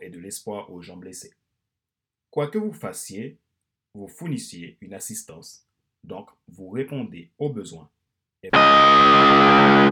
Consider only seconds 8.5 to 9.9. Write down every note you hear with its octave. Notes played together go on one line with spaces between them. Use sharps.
C#2 D#5